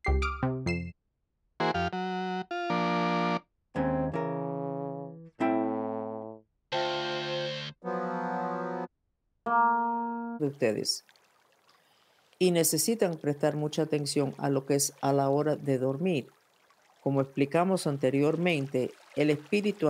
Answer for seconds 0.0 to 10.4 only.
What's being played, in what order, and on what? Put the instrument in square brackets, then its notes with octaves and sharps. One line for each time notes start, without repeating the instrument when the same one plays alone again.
[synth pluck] C#2 G4 C7
D6 D#6 F6 D7
C3
F2 C7 E7
[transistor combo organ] E3 A#3 F#4 G#4 C5
F2 G4 F5
F#3
F4
F3 A#3 D4
[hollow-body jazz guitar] D#2 G#3 C#4 [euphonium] C4
[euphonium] C#3 [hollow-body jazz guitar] E3 A#4
[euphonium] A2 [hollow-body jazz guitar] C4 E4 G5
[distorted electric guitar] D2 [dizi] F4 [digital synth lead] C5 [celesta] E5 G5 A5
[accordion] F3 F#3 B3
[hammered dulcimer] A#3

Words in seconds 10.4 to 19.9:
de ustedes. Y necesitan prestar mucha atención a lo que es a la hora de dormir. Como explicamos anteriormente, el espíritu